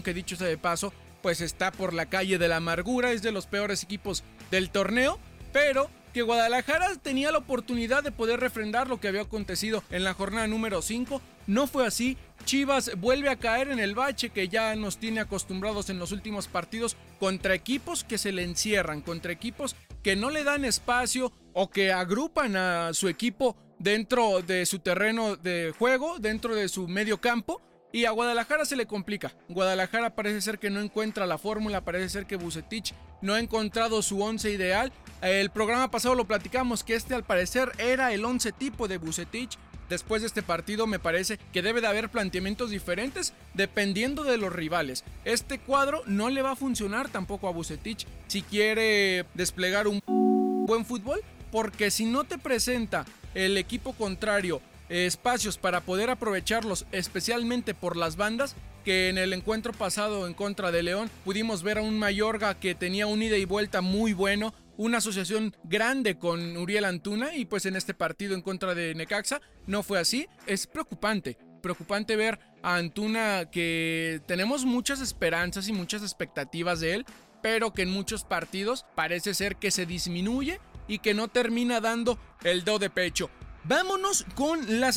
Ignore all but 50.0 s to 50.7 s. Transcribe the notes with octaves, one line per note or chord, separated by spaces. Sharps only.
A3 C#4 F#4 F#5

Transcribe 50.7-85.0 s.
buen fútbol, porque si no te presenta el equipo contrario espacios para poder aprovecharlos, especialmente por las bandas, que en el encuentro pasado en contra de León pudimos ver a un Mayorga que tenía un ida y vuelta muy bueno, una asociación grande con Uriel Antuna y pues en este partido en contra de Necaxa no fue así, es preocupante. Preocupante ver a Antuna que tenemos muchas esperanzas y muchas expectativas de él, pero que en muchos partidos parece ser que se disminuye y que no termina dando el do de pecho. Vámonos con las